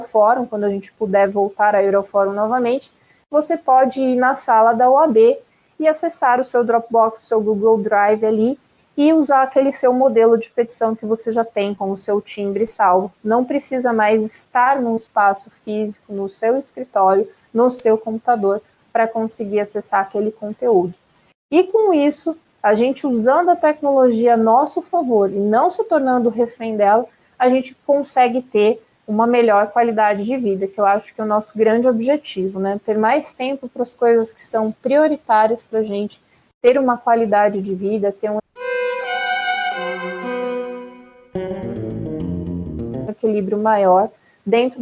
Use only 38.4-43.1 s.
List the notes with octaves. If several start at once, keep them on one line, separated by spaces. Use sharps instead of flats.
B4 C5
F#5 G5
F#3 C5
B3
F#3
G3
A#2
A2
A1
D#3
F2
F2
D#2
A#2
C3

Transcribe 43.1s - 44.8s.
equilíbrio maior dentro